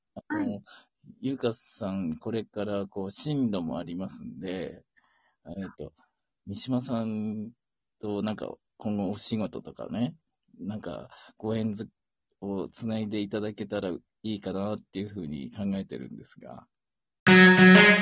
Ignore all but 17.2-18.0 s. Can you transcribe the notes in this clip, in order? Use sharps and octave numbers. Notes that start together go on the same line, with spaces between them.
F#3
F#3
G#3